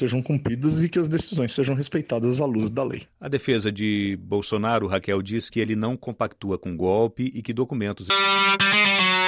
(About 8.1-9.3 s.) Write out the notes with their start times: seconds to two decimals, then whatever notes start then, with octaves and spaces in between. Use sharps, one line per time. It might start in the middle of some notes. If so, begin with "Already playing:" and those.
Already playing: G3
8.60 G3
8.73 G#3
8.86 G3
8.99 F#3